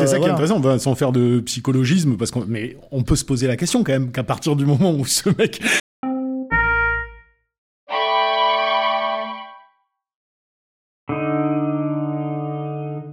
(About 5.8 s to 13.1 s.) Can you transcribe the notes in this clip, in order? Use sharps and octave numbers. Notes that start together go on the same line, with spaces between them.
C4
A1 A#4
A3 D5 G5 B5 C#6
D3 D#4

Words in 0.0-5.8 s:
C'est ça qui est euh, intéressant, sans faire de psychologisme, parce qu'on, mais on peut se poser la question quand même qu'à partir du moment où ce mec